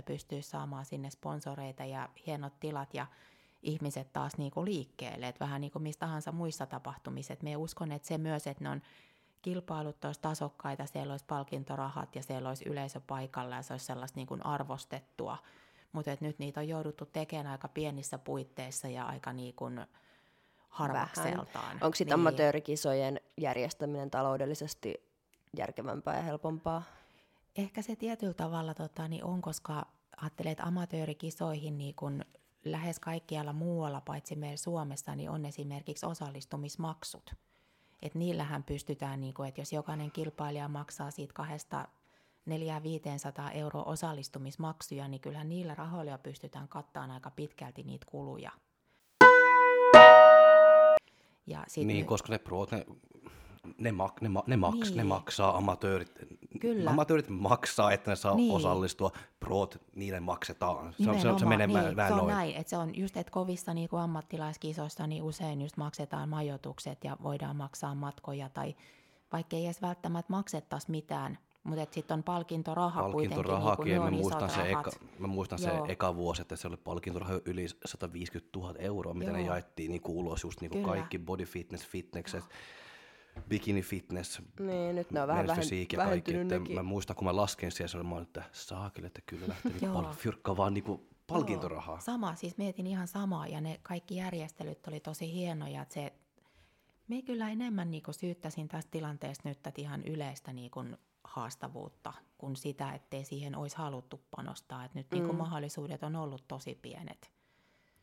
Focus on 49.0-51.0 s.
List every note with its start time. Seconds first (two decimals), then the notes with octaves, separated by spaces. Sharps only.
49.21 B4
49.94 D#5 F#5 A#5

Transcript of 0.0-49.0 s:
pystyy saamaan sinne sponsoreita ja hienot tilat ja ihmiset taas niinku liikkeelle, että vähän niin kuin mistä tahansa muissa tapahtumissa. Et me uskon, että se myös, että ne on kilpailut olisi tasokkaita, siellä olisi palkintorahat ja siellä olisi yleisö paikalla ja se olisi sellaista niin kuin arvostettua. Mutta nyt niitä on jouduttu tekemään aika pienissä puitteissa ja aika niin kuin, harvakseltaan. Onko sitten niin. amatöörikisojen järjestäminen taloudellisesti järkevämpää ja helpompaa? Ehkä se tietyllä tavalla tota, niin on, koska ajattelee, että amatöörikisoihin niin kun lähes kaikkialla muualla, paitsi meillä Suomessa, niin on esimerkiksi osallistumismaksut. Et niillähän pystytään, niin kun, että jos jokainen kilpailija maksaa siitä kahdesta 400-500 euroa osallistumismaksuja, niin kyllähän niillä rahoilla pystytään kattamaan aika pitkälti niitä kuluja–